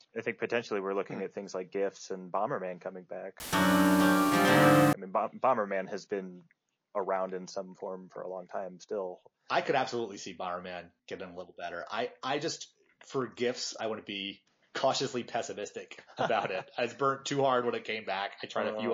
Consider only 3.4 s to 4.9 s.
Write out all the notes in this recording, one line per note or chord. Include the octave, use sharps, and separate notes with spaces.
F#2 C#4 D4 E4
C#4 G4
F3 G3 G#3
G#2 D3 A#3 C4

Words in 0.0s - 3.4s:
I think potentially we're looking hmm. at things like Gifts and Bomberman coming back.